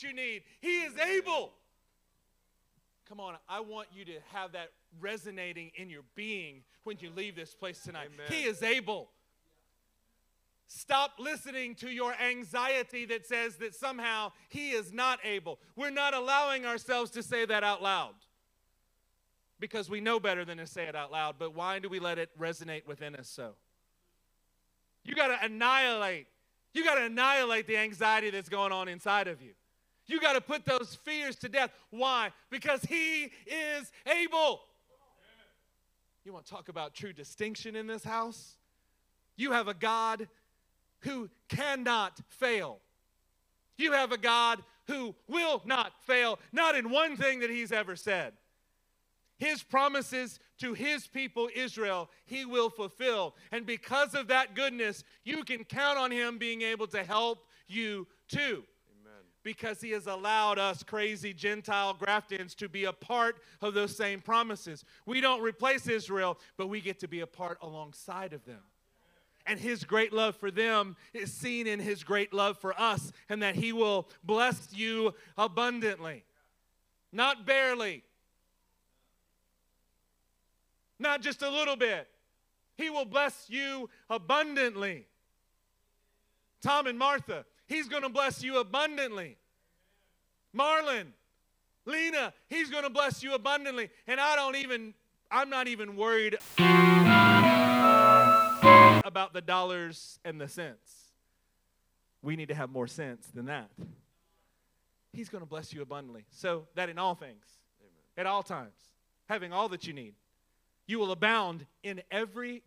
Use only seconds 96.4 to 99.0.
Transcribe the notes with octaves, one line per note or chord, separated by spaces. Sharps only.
F3 F#4 C6
A2 G3 F5 B5
B2 E5
A3 C#5 E6
A2 D#4 F#4 C#5 B5 C6